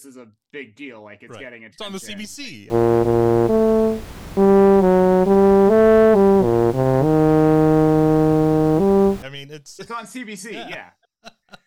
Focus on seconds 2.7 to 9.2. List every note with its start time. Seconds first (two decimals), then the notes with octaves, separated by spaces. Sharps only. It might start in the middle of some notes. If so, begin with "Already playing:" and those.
Already playing: A#2
3.05 A#2
3.49 A3
4.38 G3
4.82 F#3
5.27 G3
5.70 A3
6.15 G3
6.43 A#2
6.74 C3
7.03 D#3
8.80 G3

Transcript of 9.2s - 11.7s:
I mean, it's It's on CBC, Yeah. yeah.